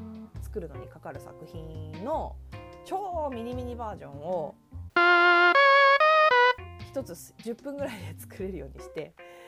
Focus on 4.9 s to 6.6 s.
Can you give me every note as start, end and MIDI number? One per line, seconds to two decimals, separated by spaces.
4.96 5.52 65
5.55 5.96 73
6.00 6.29 75
6.31 6.51 71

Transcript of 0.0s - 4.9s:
作るのにかかる作品の超ミニミニバージョンを